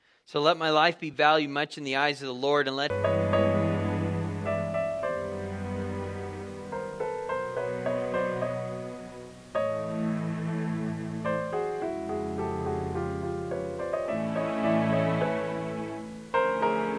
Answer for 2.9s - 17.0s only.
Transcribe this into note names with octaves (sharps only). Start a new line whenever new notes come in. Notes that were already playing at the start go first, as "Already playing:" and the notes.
Already playing: G2 E3 G#3 B3 D4 B4 C#5
C#5 D#5
C#5 D#5
D5 E5
D5 E5
F#2 D#3 G3 B3 C5 D5
A#4 C5
A4 B4
B2 F#3 B3 A#4 C5
B4 C#5
C#5 D#5
C5 D5
C#5 D#5
A2 E3 A3 C#5 D#5
C5 D5
F#4 G#4
F2 C#3 F3 G#3 E4 F#4
F#4 G#4
G4 A4
F#4 G#4
F4 G4
F4 G4
B4 C#5
C5 D5
C#5 D#5
A2 E3 A3 C#4 E4 D5 E5
C#5 D#5
D5 E5
C#5 D#5
B4 C#5
D3 F3 A3 C#4 E4 A#4 C5
G#4 A#4